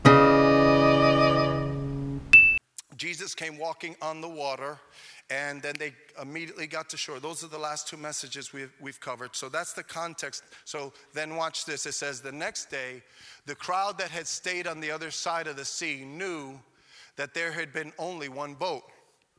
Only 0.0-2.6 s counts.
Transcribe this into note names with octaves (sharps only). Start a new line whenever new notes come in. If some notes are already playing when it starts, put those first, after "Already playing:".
C#3 E3 D5 D#5
E7